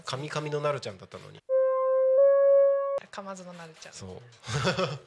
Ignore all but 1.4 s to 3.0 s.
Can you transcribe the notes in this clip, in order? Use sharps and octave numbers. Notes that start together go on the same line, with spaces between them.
C5
C#5